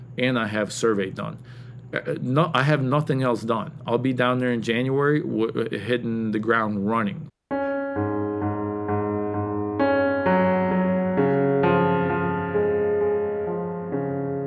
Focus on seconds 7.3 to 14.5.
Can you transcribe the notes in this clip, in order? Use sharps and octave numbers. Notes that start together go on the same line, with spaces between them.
C#4
G#2
G#2
G#2
G#2
C#4
F#3
F#3
C#3
F3
F3
G#3
G#3
F3
C#3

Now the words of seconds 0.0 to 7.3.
and I have survey done. Uh, no, I have nothing else done. I'll be down there in January, w- hitting the ground running.